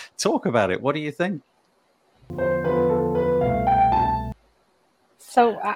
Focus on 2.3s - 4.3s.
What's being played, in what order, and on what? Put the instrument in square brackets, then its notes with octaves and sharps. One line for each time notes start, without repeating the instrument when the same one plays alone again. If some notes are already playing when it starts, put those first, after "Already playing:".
Already playing: [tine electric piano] E2 D3 F3 B3 F4
[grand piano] C5
[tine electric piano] E2 D3 F3 B3 F4 [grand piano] B4
[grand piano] A4
B4
[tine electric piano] C2 B2 A3 [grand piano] F5
[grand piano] G5
A5